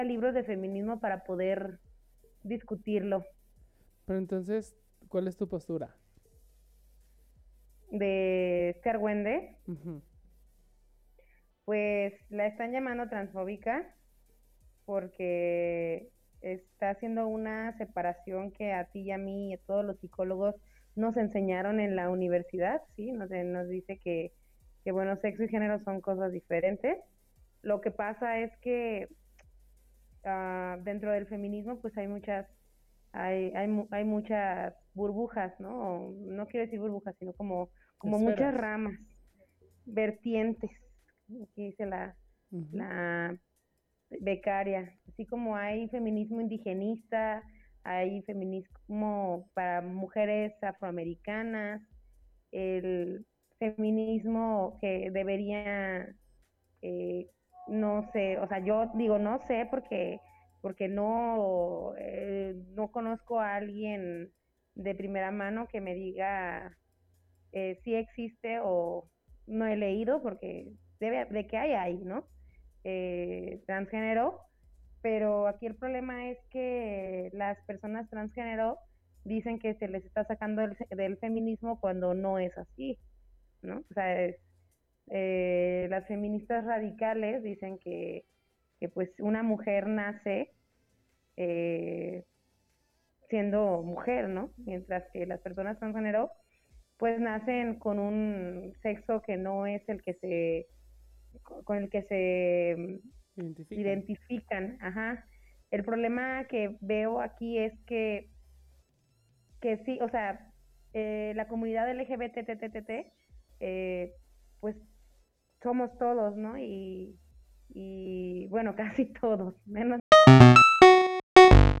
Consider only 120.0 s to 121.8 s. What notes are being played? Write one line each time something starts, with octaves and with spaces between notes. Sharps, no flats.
D#5
C3
B2
E6
F#4
F#4
G1